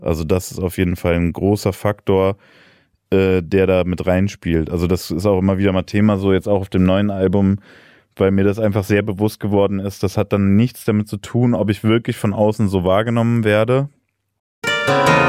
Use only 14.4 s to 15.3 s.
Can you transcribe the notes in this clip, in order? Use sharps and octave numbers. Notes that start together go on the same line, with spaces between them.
A#4 D5
C#3 B3 C4 E4
E2 A#3 F4 D#5 A5